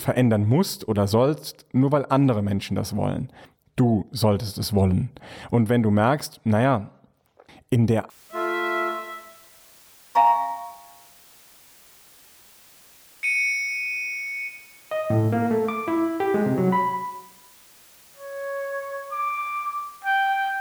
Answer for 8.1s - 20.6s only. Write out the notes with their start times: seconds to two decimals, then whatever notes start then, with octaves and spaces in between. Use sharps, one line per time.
8.33 A3 F4 E5
10.15 E5 F5 G#5 A#5 C#6
13.23 C#7 D#7
14.91 D#5
15.10 A2
15.32 A#3
15.51 A3
15.68 D6
15.88 E4
16.20 G4
16.34 G#3
16.46 C3
16.58 F#3
16.72 B5
18.17 C#5
19.12 D6
20.05 G5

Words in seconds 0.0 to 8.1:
verändern musst oder sollst, nur weil andere Menschen das wollen. Du solltest es wollen. Und wenn du merkst, naja, in der